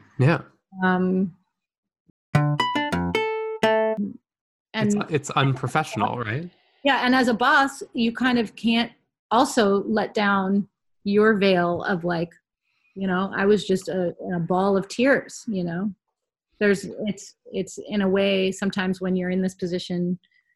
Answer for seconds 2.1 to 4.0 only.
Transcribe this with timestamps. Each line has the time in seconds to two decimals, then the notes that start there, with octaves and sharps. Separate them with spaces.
2.35 D3
2.60 B5
2.75 D4
2.92 F2
3.15 A4
3.63 A3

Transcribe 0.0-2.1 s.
Yeah. Um